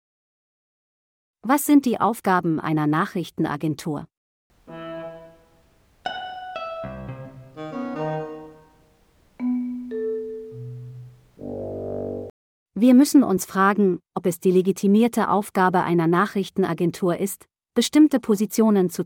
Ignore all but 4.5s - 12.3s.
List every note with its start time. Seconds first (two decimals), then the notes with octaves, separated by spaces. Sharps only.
4.69 E3
6.06 F#5
6.56 E5
6.84 C2
7.09 C3
7.57 D#3
7.72 B3 C#4
7.95 D#3 D#4
9.40 B3
9.91 A4
10.51 B2
11.39 G1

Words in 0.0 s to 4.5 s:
Was sind die Aufgaben einer Nachrichtenagentur?